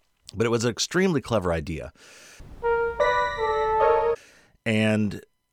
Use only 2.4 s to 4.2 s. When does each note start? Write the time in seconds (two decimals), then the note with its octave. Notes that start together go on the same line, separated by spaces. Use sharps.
2.64 A#4
3.00 B4 D5 A#6 B6
3.38 A4
3.80 A#4 C#5 D#5